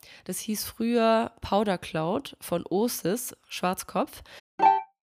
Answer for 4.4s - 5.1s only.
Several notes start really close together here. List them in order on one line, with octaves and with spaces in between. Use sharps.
G4 A5 G5